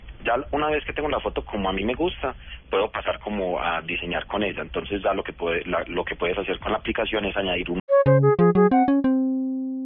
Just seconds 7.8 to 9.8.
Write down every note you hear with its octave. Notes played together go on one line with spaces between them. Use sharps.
C#5
C#3 C5
G#4
F3 G#4
F#3 G#4
C4 F#5
C#4
C4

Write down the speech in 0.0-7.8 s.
Ya una vez que tengo la foto como a mí me gusta, puedo pasar como a diseñar con ella. Entonces ya lo que puede, lo que puedes hacer con la aplicación es añadir un